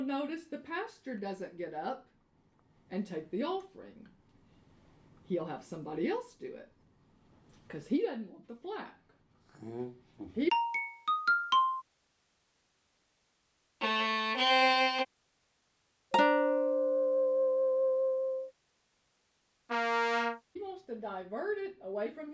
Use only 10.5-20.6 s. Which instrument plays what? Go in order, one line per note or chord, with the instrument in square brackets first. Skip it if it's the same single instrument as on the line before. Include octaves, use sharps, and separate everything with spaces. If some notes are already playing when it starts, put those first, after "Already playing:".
[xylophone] A#5
C#7
D#6
F6
C6
[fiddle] A3
C4
[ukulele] D4 A#5 [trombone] C5
[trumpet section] A#3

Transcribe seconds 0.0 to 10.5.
notice the pastor doesn't get up and take the offering. He'll have somebody else do it because he doesn't want the flack. He